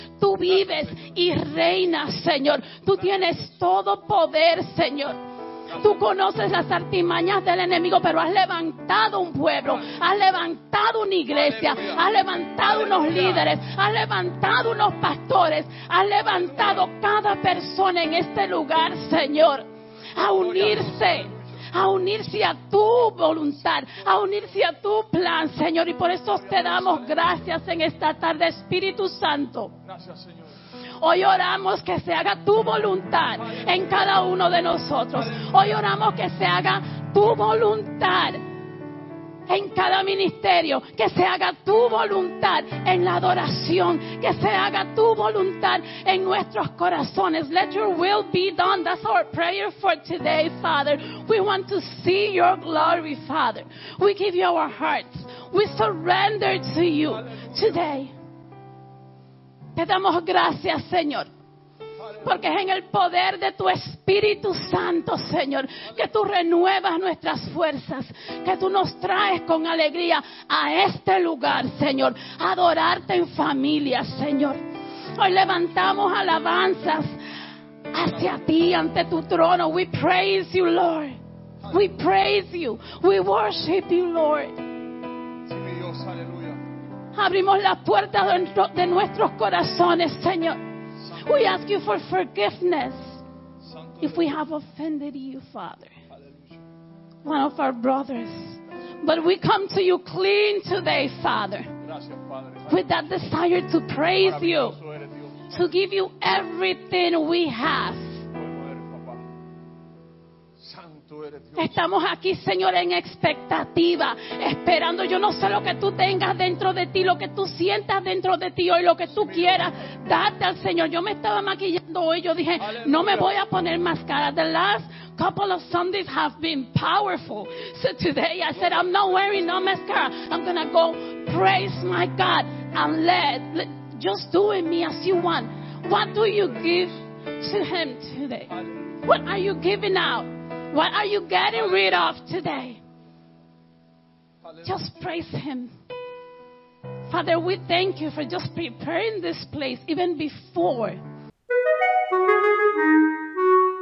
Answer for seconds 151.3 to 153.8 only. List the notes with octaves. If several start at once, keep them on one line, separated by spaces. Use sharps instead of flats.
B4
D#5
F#5
F#4
G#4
G#4
G#4
D#4
F#4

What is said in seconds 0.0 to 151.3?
tú vives y reinas, Señor. Tú tienes todo poder, Señor. Tú conoces las artimañas del enemigo, pero has levantado un pueblo, has levantado una iglesia, has levantado unos líderes, has levantado unos pastores, has levantado cada persona en este lugar, Señor, a unirse a unirse a tu voluntad, a unirse a tu plan, Señor. Y por eso te damos gracias en esta tarde, Espíritu Santo. Gracias, Señor. Hoy oramos que se haga tu voluntad en cada uno de nosotros. Hoy oramos que se haga tu voluntad en cada ministerio, que se haga tu voluntad en la adoración, que se haga tu voluntad en nuestros corazones. Let your will be done. That's our prayer for today, Father. We want to see your glory, Father. We give you our hearts. We surrender to you today. Te damos gracias, Señor. Porque es en el poder de tu Espíritu Santo, Señor, que tú renuevas nuestras fuerzas, que tú nos traes con alegría a este lugar, Señor, adorarte en familia, Señor. Hoy levantamos alabanzas hacia ti, ante tu trono. We praise you, Lord. We praise you. We worship you, Lord. Sí, Dios, aleluya. Abrimos las puertas de nuestros corazones, Señor. We ask you for forgiveness if we have offended you, Father. One of our brothers. But we come to you clean today, Father. With that desire to praise you, to give you everything we have. Estamos aquí, Señor, en expectativa, esperando. Yo no sé lo que tú tengas dentro de ti, lo que tú sientas dentro de ti hoy, lo que tú quieras, date al Señor. Yo me estaba maquillando hoy, yo dije, no me voy a poner máscara. The last couple of Sundays have been powerful. So today I said, I'm not wearing no mascara. I'm going to go praise my God and let, let, just do it me as you want. What do you give to Him today? What are you giving out? What are you getting rid of today? Just praise Him. Father, we thank you for just preparing this place even before